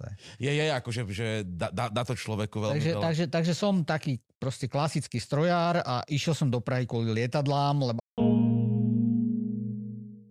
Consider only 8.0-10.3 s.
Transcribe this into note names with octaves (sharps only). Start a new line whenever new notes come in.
A#2 G#3 A#3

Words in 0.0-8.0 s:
To je. Je, je, akože, že dá, dá, to človeku veľmi Takže, veľa. takže, takže som taký proste klasický strojár a išiel som do Prahy kvôli lietadlám, lebo